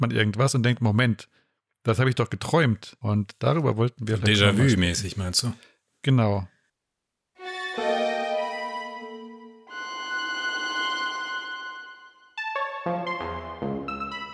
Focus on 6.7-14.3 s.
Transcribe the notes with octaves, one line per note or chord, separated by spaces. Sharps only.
F#4 A6
A#3 A4 D#5 G5
B5
C6 F#6
A5
C#5
F3
C6
E2
C#2
E6
E6
B5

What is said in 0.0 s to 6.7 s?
man irgendwas und denkt, Moment, das habe ich doch geträumt. Und darüber wollten wir vielleicht. Déjà-vu-mäßig, meinst du? Genau.